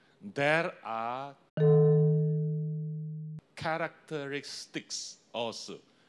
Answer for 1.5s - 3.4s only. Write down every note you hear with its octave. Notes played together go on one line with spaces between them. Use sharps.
D#3 A4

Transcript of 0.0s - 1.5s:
there are